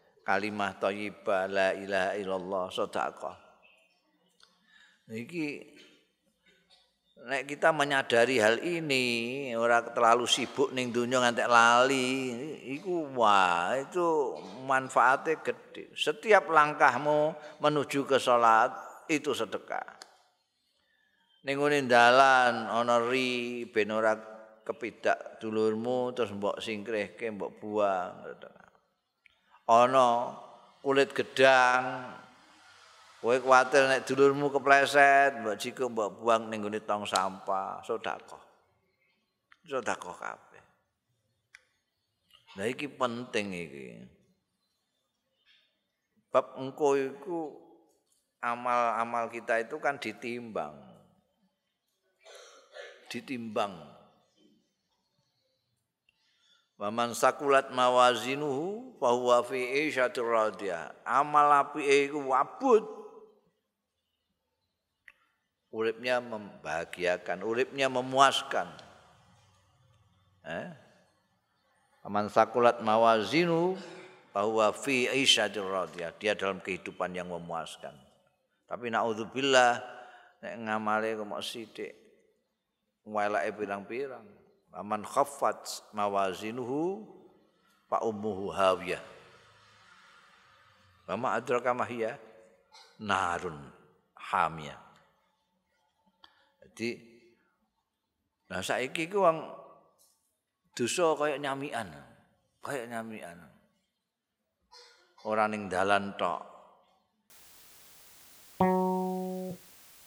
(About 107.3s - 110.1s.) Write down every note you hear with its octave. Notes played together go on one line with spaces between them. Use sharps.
F#3